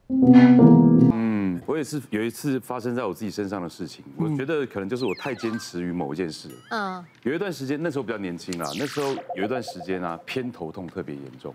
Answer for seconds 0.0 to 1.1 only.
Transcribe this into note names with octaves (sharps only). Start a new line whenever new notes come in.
C4
C3 B3
E3 G#3 A#3
C3